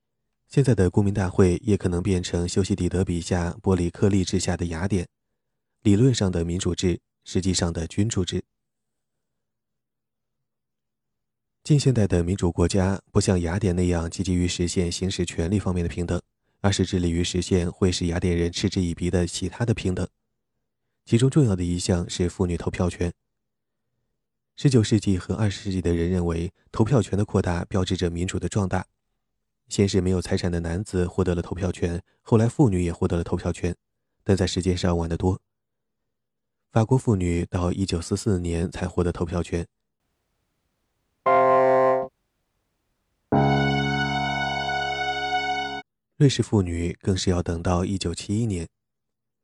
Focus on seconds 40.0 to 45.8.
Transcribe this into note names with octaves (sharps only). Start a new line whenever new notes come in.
C3 F5 C6
C#2 F#5 G5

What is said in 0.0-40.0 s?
现在的公民大会也可能变成修昔底德笔下伯里克利治下的雅典，理论上的民主制，实际上的君主制。近现代的民主国家不像雅典那样积极于实现行使权力方面的平等，而是致力于实现会使雅典人嗤之以鼻的其他的平等。其中重要的一项是妇女投票权。19世纪和20世纪的人认为，投票权的扩大标志着民主的壮大。先是没有财产的男子获得了投票权，后来妇女也获得了投票权，但在时间上晚得多。法国妇女到1944年才获得投票权。